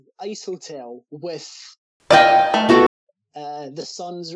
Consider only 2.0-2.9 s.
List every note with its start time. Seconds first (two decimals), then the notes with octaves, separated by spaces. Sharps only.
2.10 D5 D#5 F5 G5 G#5
2.54 A3
2.69 B3 F#4 A4